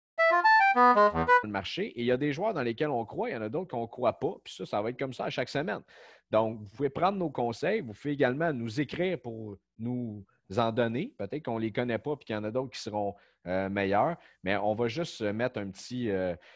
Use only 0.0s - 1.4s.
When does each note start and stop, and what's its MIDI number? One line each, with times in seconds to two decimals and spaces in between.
0.19 0.30 76
0.31 0.40 65
0.44 0.59 81
0.60 0.71 79
0.76 0.91 59
0.96 1.07 56
1.13 1.22 40
1.28 1.37 71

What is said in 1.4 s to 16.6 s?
le marché. Et il y a des joueurs dans lesquels on croit, il y en a d'autres qu'on ne croit pas. Puis ça, ça va être comme ça à chaque semaine. Donc, vous pouvez prendre nos conseils. Vous pouvez également nous écrire pour nous en donner. Peut-être qu'on ne les connaît pas puis qu'il y en a d'autres qui seront euh, meilleurs. Mais on va juste mettre un petit, euh,